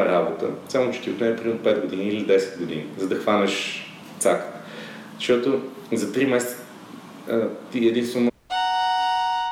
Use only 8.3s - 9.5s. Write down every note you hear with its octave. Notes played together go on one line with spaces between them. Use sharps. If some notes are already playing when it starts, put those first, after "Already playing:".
F#5 A#5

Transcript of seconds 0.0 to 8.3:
работа, само че ти отнеме примерно 5 години или 10 години, за да хванеш цак. Защото за 3 месеца ти единствено